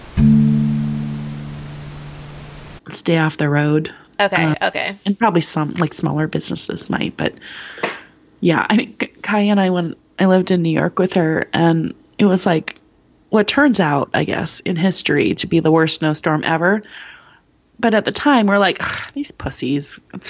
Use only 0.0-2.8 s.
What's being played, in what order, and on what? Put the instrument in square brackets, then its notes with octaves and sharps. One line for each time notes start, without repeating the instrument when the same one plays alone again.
[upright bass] D3 A3